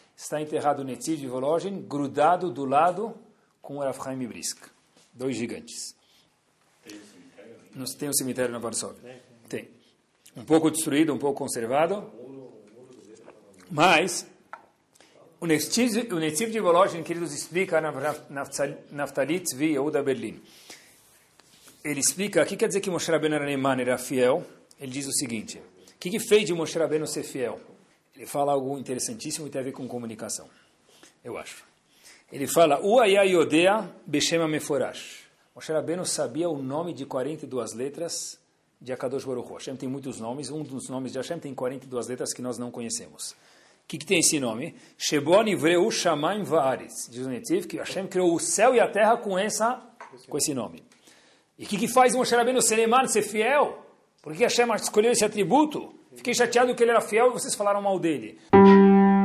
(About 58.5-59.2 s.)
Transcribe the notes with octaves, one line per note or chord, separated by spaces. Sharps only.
G3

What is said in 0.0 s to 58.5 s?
Está enterrado o Netziv de Volozhin, grudado do lado com o Rav Chaim Brisk. Dois gigantes. Tem um cemitério na Varsóvia? Tem. Um pouco destruído, um pouco conservado. Mas o Netziv de Volozhin, que ele nos explica na Naftali Tzvi Yehuda Berlin. Ele explica, o que quer dizer que Moshe Rabbeinu era era fiel? Ele diz o seguinte, o que, que fez de Moshe Rabbeinu ser fiel? Ele fala algo interessantíssimo e tem a ver com comunicação, eu acho. Ele fala, Uaya Yodea Beshema Meforash. Moshe Rabbeinu sabia o nome de 42 letras de Akadosh Baruch Hu. Hashem tem muitos nomes, um dos nomes de Hashem tem 42 letras que nós não conhecemos. O que, que, tem esse nome? Shebon Ivreu Shamaim Vaaretz. Diz o Netiv que Hashem criou o céu e a terra com, essa, com esse nome. E o que, que faz Moshe Rabbeinu ser fiel? Por que Hashem escolheu esse atributo? Fiquei chateado que ele era fiel e vocês falaram mal dele.